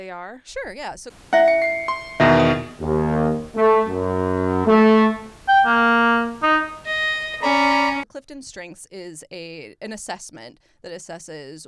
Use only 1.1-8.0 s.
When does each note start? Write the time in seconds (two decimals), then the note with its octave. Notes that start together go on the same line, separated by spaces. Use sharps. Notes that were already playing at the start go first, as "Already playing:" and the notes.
1.33 C#4 E4 E5 F#5
1.48 C#7
1.62 C7
1.88 C6
2.20 E2 B2 D#3 E5
2.40 D#6
2.80 D#2
3.56 A3
3.88 F#2
4.67 A3
5.48 G5
5.65 A#3
6.43 D#4
6.86 D#5
7.42 C#4 D5 A#5 B5